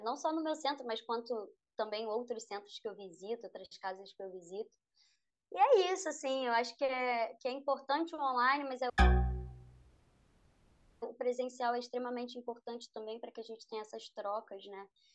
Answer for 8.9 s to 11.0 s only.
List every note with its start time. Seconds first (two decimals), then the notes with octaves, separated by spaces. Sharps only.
8.98 B1 F#4 G5 D#6 G#6 A6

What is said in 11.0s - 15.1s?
o presencial é extremamente importante também para que a gente tenha essas trocas, né?